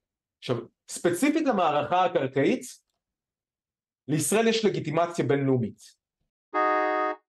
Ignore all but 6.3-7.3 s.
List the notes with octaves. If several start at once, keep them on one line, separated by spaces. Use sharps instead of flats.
D#4 F#4 G#4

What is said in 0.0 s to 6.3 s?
עכשיו, ספציפית למערכה הקרקעית, לישראל יש לגיטימציה בינלאומית.